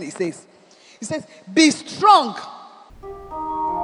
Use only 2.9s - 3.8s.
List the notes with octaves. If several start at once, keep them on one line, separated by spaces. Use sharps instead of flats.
G4
D#4
C#6
F3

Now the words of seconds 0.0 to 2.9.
he says. He says be strong.